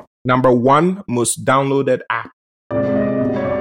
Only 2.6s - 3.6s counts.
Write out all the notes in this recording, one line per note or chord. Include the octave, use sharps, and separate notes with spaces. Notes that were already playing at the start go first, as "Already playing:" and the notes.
C3 F3 G#3 C4 D5
D#5
B2 G3 C4
C#5
D5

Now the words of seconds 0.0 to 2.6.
Number one most downloaded app.